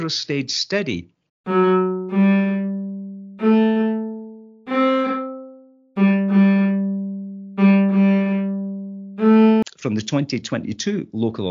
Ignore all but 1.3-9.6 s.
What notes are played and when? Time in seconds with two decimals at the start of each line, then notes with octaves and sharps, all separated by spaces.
1.46 F#3
2.11 G3
3.40 A3
4.68 C4
5.97 G3
6.30 G3
7.58 G3
7.90 G3
9.19 A3